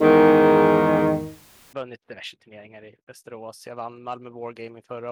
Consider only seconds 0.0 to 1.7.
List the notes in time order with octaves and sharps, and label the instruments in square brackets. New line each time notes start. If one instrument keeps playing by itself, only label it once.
[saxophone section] E2 G#2 D#3